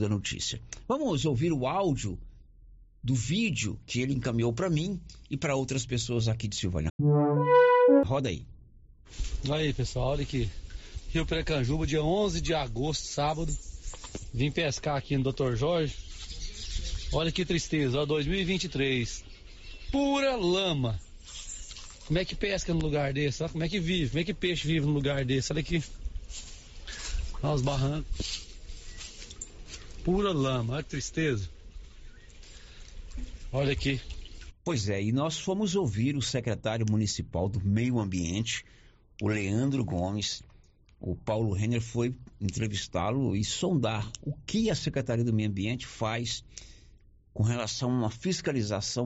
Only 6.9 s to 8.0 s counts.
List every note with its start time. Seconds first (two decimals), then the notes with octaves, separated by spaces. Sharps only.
6.99 D3
7.36 B4
7.88 C#4